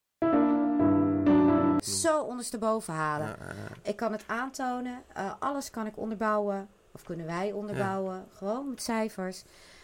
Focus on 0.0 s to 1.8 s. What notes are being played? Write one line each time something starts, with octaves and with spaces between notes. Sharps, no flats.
E4
A#3 D4
G2 E4
F#3 D4
E4
D4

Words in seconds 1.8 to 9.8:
zo ondersteboven halen. Ja, ja, ja. Ik kan het aantonen. eh, alles kan ik onderbouwen of kunnen wij onderbouwen, gewoon met cijfers.